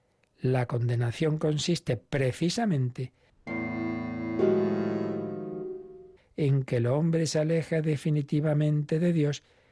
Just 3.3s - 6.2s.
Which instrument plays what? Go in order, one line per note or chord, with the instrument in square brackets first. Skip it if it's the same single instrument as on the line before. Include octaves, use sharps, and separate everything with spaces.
[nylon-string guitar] E2 [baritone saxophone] A2 [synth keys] C7
[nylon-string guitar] D#3 F3 G#3 [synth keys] F#4 G4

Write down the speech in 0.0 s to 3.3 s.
La condenación consiste precisamente